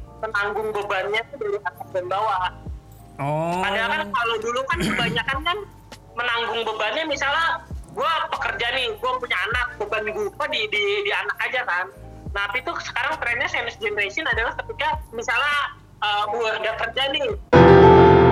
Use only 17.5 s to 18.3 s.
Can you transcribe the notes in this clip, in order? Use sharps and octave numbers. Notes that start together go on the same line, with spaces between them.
E1 E2 C3 F3 B4
G4
A4
F4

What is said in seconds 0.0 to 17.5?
menanggung bebannya itu dari atas dan bawah. Oh. Padahal kan kalau dulu kan kebanyakan kan menanggung bebannya misalnya gue pekerja nih, gue punya anak, beban gue di, di, di anak aja kan. Nah, tapi itu sekarang trennya sandwich generation adalah ketika misalnya uh, gue udah kerja nih,